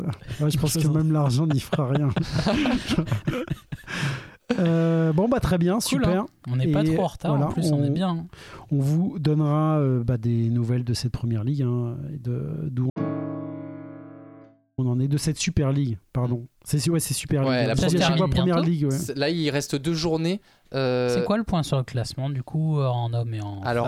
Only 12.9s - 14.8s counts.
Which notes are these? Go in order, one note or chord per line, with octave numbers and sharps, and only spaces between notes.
A2 D#3 C#4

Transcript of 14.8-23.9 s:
on en est, de cette super ligue, pardon. C'est ouais, c'est super Ouais, ligue. la première ligue première bientôt. ligue. ouais. C'est- Là, il reste deux journées. euh, C'est quoi le point sur le classement, du coup, en homme et en Alors